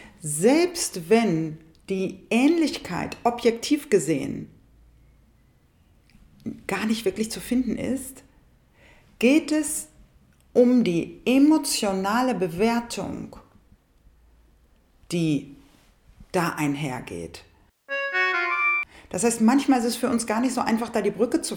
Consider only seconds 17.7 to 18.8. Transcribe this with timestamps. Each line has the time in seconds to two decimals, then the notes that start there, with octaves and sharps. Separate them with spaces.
17.90 C#5
18.13 F#4
18.34 F4
18.50 D6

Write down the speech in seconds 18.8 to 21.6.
Das heißt, manchmal ist es für uns gar nicht so einfach, da die Brücke zu